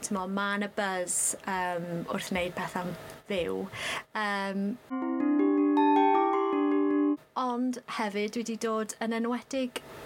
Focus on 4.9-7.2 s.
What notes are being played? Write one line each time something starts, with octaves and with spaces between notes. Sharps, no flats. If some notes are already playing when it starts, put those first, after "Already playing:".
Already playing: C4 C6
E4
D4
G4
D4
G4 A5
G4 G5
E4 D6
G4 C6
D4
G4
D4